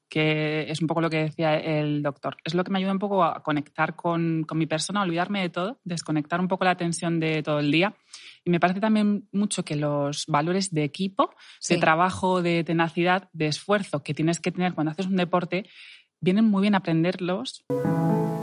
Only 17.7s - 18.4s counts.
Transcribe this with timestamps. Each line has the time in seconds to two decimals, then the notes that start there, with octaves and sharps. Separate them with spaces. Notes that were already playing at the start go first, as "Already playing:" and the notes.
Already playing: C#3 B4
17.85 E3
18.09 A3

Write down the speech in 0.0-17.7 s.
que es un poco lo que decía el doctor. Es lo que me ayuda un poco a conectar con, con mi persona, a olvidarme de todo, desconectar un poco la tensión de todo el día y me parece también mucho que los valores de equipo, de trabajo, de tenacidad, de esfuerzo que tienes que tener cuando haces un deporte, vienen muy bien aprenderlos.